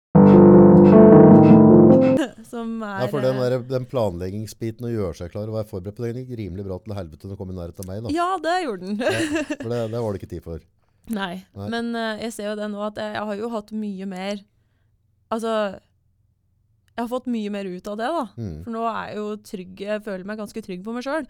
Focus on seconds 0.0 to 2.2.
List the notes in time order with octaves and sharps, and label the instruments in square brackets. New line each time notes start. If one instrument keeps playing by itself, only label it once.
[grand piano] G1
F3
F3
G1
A3
D#3
A2
A2
F3
C4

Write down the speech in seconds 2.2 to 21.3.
som er Ja, for den, eh, der, den planleggingsbiten å gjøre seg klar og være forberedt på den gikk rimelig bra til helvete når den kom i nærheten av meg. da. Ja, det gjorde den. Ja, for det, det var det ikke tid for. Nei, Nei. men uh, jeg ser jo det nå at jeg, jeg har jo hatt mye mer Altså Jeg har fått mye mer ut av det, da. Mm. For nå er jeg jo trygg, jeg føler meg ganske trygg på meg sjøl.